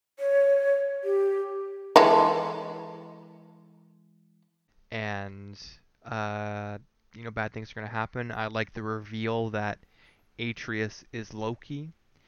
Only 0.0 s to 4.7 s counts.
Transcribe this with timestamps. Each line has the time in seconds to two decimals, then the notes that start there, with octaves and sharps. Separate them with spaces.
0.19 C#5
1.04 G4
1.96 E3 G#3 A4